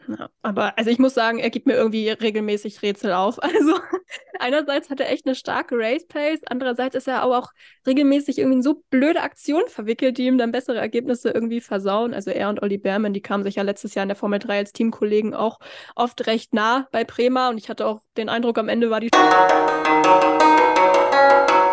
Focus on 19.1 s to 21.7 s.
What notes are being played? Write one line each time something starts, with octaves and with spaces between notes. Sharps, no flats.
D#3 F#4
F#3
D#3
D#4
D#3
F#3
D#3
D#4
B2
F#3
B2
C#4
B2
F#3